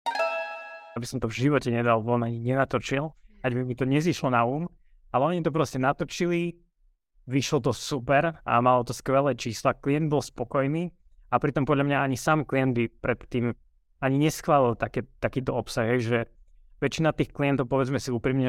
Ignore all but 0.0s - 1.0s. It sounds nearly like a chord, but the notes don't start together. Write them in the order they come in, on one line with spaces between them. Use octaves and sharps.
A#5 G5 G#5 E5